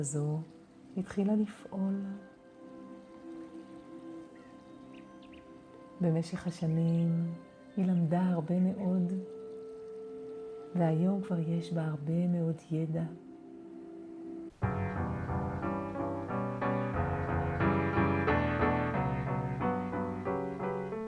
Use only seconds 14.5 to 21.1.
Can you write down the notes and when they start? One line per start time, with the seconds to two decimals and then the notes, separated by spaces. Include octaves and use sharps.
14.62 G1 F#2 C#3 F#3
14.96 F#1 E2 B2 G3
15.28 F#1 E2 B2 G3
15.61 G2 E3 G3 C#4
15.95 G2 E3 G3 C#4
16.28 B2 G3 C#4
16.61 B2 G3 C#4
16.94 F#1 E2 C#3
17.27 F#1 E2 C#3
17.60 F#2 C#3 E3 G3
17.93 F#2 C#3 E3 G3
18.27 E2 B2 A3 D4 A4
18.59 E2 B2 A3 D4 A4
18.93 C#2 B2 F#3
19.26 C#2 B2 F#3
19.60 G2 F#3 B3 F#4 B4
19.92 G2 F#3 B3 F#4 B4
20.25 C#3 F#3 C#4 G4 B4
20.59 C#3 F#3 C#4 G4 B4
20.92 A3